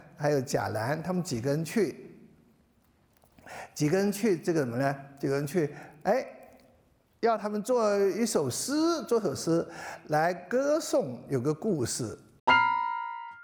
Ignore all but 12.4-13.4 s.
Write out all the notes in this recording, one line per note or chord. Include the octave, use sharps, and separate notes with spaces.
A#5 B5 F6 C7 F7